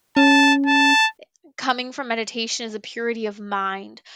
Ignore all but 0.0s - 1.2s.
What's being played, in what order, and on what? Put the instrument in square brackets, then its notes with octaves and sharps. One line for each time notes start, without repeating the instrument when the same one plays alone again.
[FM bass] C#4 [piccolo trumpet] A5
[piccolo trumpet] A5